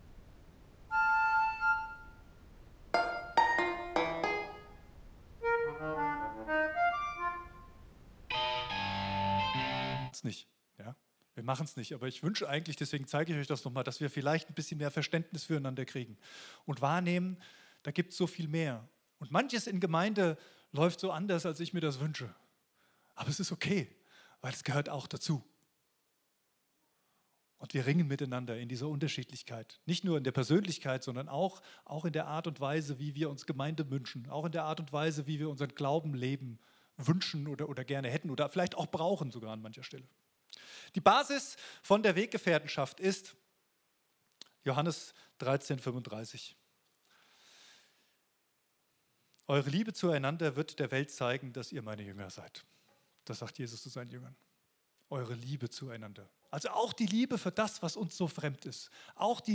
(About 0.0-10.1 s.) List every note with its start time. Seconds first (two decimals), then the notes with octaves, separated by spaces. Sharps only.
0.91 A5 F6
1.60 F6
2.94 F5
3.37 A#5
3.58 F4
3.96 E3
4.24 G#4
5.43 A#4
5.62 D3
5.77 D#3
5.95 D4
6.16 A2
6.29 A2
6.47 D#4
6.76 F5
6.93 D6
7.18 F4
8.32 B4 D#5 A5
8.71 G2 G#5
9.40 C5
9.55 C3 G3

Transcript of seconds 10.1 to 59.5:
es nicht. Ja? Wir machen es nicht, aber ich wünsche eigentlich, deswegen zeige ich euch das nochmal, dass wir vielleicht ein bisschen mehr Verständnis füreinander kriegen und wahrnehmen, da gibt es so viel mehr. Und manches in Gemeinde läuft so anders, als ich mir das wünsche. Aber es ist okay, weil es gehört auch dazu. Und wir ringen miteinander in dieser Unterschiedlichkeit. Nicht nur in der Persönlichkeit, sondern auch, auch in der Art und Weise, wie wir uns Gemeinde wünschen. Auch in der Art und Weise, wie wir unseren Glauben leben, wünschen oder, oder gerne hätten oder vielleicht auch brauchen sogar an mancher Stelle. Die Basis von der Weggefährtenschaft ist Johannes 13, 35. Eure Liebe zueinander wird der Welt zeigen, dass ihr meine Jünger seid. Das sagt Jesus zu seinen Jüngern. Eure Liebe zueinander. Also auch die Liebe für das, was uns so fremd ist. Auch die